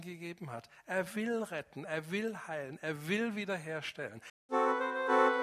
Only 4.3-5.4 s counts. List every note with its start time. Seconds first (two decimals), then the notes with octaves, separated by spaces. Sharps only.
4.51 C4 F#4 A4
4.66 B4
4.80 C5
4.94 C5
5.07 C4 F#4 A4 B4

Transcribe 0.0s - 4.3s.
gegeben hat, er will retten, er will heilen, er will wiederherstellen,